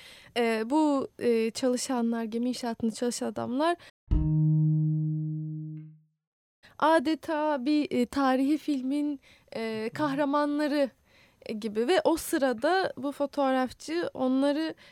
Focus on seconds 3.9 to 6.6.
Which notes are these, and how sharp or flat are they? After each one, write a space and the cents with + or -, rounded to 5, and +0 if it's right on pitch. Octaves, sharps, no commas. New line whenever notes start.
D#3 -5